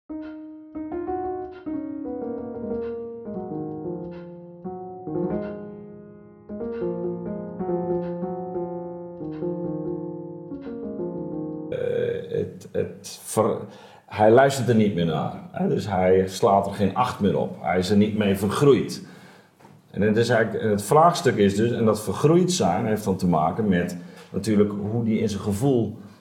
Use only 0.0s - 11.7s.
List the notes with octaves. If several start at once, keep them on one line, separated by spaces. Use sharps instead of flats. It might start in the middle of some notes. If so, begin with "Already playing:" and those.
D#4
D#4
F4
F#4
F#4
D#4
C#4
B3
A#3
A#3
A#3
G#3
A#3
G#3
F#3
D#3
F3
F#3
D#3
F3
F#3
G#3
G#3
A#3
F3
F3
G#3
F#3
F3
F3
F#3
F3
D#3
F3
D#3
F3
C#4
A#3
G#3
F3
D#3
D#3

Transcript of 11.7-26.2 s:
het, het hij luistert er niet meer naar. Dus hij slaat er geen acht meer op. Hij is er niet mee vergroeid. En het, is eigenlijk, het vraagstuk is dus, en dat vergroeid zijn heeft dan te maken met natuurlijk hoe die in zijn gevoel